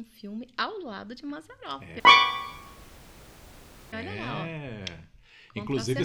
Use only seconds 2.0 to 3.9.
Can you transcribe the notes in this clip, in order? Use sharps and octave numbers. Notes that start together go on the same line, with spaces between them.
B5 C#6 D6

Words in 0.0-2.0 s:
filme ao lado de Mazzaropi,